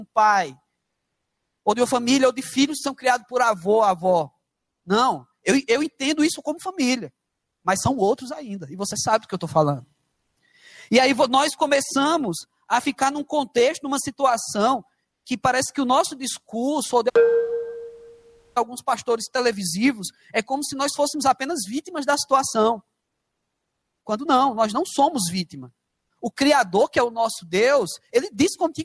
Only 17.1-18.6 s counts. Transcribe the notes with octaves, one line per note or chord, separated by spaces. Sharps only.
A#4